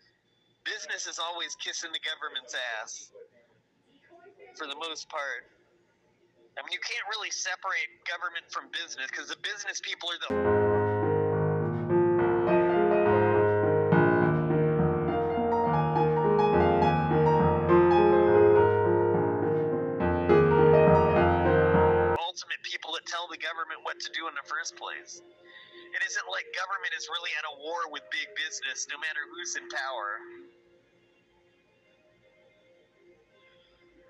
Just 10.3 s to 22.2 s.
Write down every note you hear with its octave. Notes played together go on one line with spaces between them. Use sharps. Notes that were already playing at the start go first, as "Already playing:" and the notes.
Already playing: F2 G#3 C4
G#2
G#2
D#3
G#1
A#2
F3
C2
F3 D#5
F5
G#3
D#5
G#2
C5
G#2
D#3
A#1
D#2
D#3
F1
D#3 F5
F5
A#3
A#5
D#2 F5
G#5
D#3 G#5
A#5
G#3
G#5
F2
F5
D#2 G#5
D#3
A#5
F1
F3 C6
G#5
G#3
C5
G#2
G#4
G#2 A#4
F3
A#4
A#1
D#3
C4
F2
D#2 G#4
A#4
D#3
D#5
F1
A#5
D#5
F2 F5
D#3 C5
F1 A#4